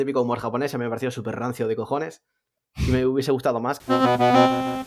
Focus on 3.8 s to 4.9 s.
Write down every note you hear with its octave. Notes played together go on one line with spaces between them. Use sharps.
B2 C4
B2 B3
B2 B3
B2 C4
B2
B2